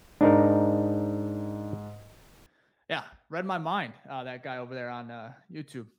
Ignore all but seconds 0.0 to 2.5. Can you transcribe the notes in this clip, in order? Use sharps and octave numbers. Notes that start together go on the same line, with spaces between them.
G#2 D4 D#4 A#4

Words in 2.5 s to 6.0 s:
Yeah, read my mind. Uh, that guy over there on uh, YouTube.